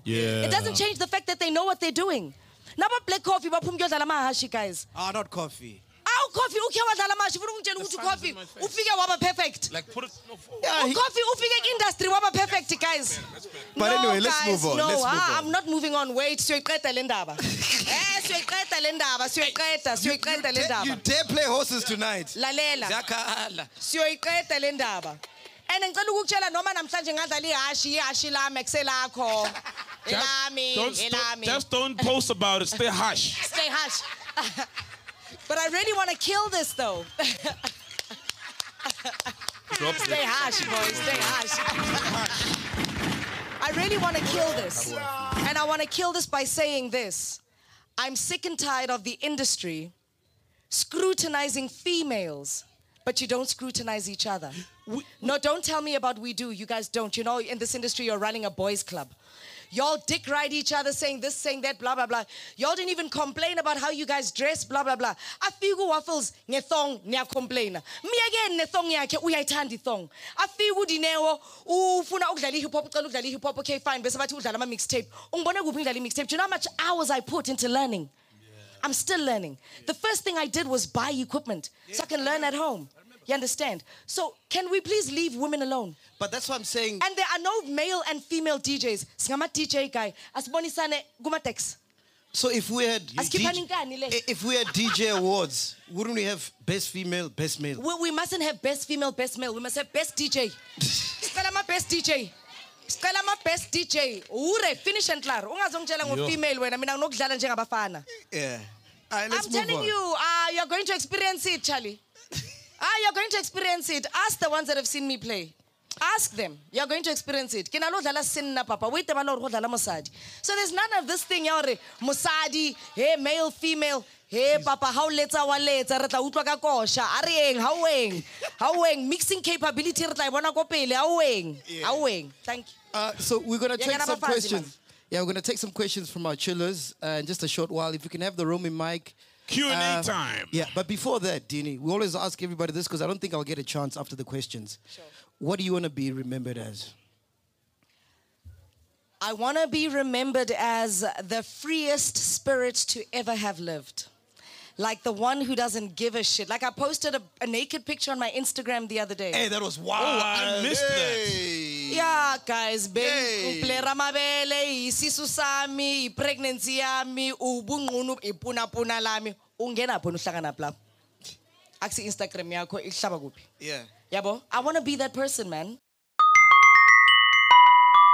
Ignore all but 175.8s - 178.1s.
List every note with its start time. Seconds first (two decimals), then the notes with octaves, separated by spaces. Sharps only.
176.19 D#6
176.35 C7
176.51 C#6
176.63 C7
176.75 A#6
176.88 B6
177.08 F#7
177.33 C7
177.51 B5
177.66 B5
177.94 D6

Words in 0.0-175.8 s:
Yeah. It doesn't change the fact that they know what they're doing. Naba black coffee, baphuma kuyodlala amahashi guys. Ah, not coffee. Aw coffee ukhe wadlala amahashi ufuna ungitshela ukuthi sun coffee in my ufike waba perfect. Like put it. No, forward. Yeah, he- Coffee ufike industry waba perfect guys. But no, anyway, let's guys, move on, No, let's move on. I'm not moving on. Wait, siyoyiqeda le ndaba. Eh, siyoyiqeda le ndaba, siyoyiqeda, siyoyiqeda le Da- you ndaba. dare play horses tonight. Lalela. Zakala. siyoyiqeda le ndaba and ngicela ukukutshela noma namhlanje ngadlala ihashi ihashi lami akuselakho elami Don't, don't, elami just don't post about it. Stay hush. stay hush but i really want to kill this though stay hush boys stay hush i really want to kill this and i want to kill this by saying this i'm sick and tired of the industry scrutinizing females but you don't scrutinize each other no, don't tell me about we do. You guys don't. You know, in this industry, you're running a boys' club. Y'all dick ride each other, saying this, saying that, blah blah blah. Y'all didn't even complain about how you guys dress, blah blah blah. Afigu waffles ngethong niyakomplaina. Mi again nethong yakhe uyayithanda ithong. Afigu dinewo ufuna ukudlala hip hop, ucela ukudlala hip hop. Okay, fine. Bese bathi udlala ama mixtape. Ungibone kuphi ngidlala mixtape? Do you know how much hours I put into learning? I'm still learning. The first thing I did was buy equipment so I can learn at home. You understand? So can we please leave women alone? But that's what I'm saying. And there are no male and female DJs. Singama DJ guy. Asibonisane gumatex. So if we had Asikhipha inkani le. i- if we had DJ awards, wouldn't we have best female, best male? We, we mustn't have best female, best male. We must have best DJ. Sicela ma best DJ. Sicela ma best DJ. Ure finish and klar. Ungazongitshela ngo-female wena mina nginokudlala njengabafana. Yeah. All right, let's I'm move telling on. you, uh, you're going to experience it, Charlie. ah, you're going to experience it. Ask the ones that have seen me play. Ask them. You're going to experience it. Ke na lo dlala sinna papa. Wait a minute, dlala mosadi. So there's none of this thing ya mosadi, hey male, female. Hey papa, how letsa wa letsa re tla utlwa ka kosha. A re eng, how eng. How eng mixing capability re tla bona ko pele. How eng. How eng. Thank you. Uh, so we're gonna take some up a fancy, questions. Yeah, we're gonna take some questions from our chillers uh, in just a short while. If you can have the roaming mic. Q&A Uh, time. Yeah, but before that, Dini, we always ask everybody this because I don't think I'll get a chance after the questions. Sure. What do you want to be remembered as? I want to be remembered as the freest spirit to ever have lived. Like the one who doesn't give a shit. Like I posted a, a naked picture on my Instagram the other day. Hey, that was wild. Oh, I missed that. Yeah, guys, Hey. bengiplera mabele, isisu sami, pregnancy yami, ubunqunu ipuna puna lami. Ungena pho uhlangana lapha. Akusi Instagram yakho ihlaba kuphi? Yeah. Yabo, I want to be that person, man.